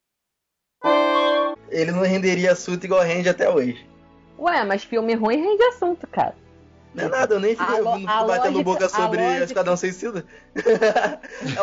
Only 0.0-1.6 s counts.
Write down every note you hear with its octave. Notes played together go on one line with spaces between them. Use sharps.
D4 E4 C5 D5 G5
C#6